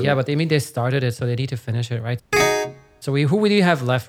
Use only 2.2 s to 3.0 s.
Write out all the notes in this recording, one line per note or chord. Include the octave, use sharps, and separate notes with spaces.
D#4 F#4 G#4